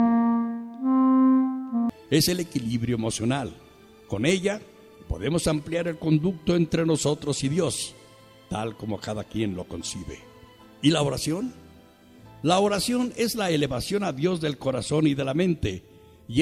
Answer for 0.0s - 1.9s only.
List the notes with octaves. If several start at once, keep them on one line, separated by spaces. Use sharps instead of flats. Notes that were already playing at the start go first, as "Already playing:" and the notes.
Already playing: A#3
C4
A#3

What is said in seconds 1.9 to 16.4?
es el equilibrio emocional. Con ella podemos ampliar el conducto entre nosotros y Dios, tal como cada quien lo concibe. ¿Y la oración? La oración es la elevación a Dios del corazón y de la mente, y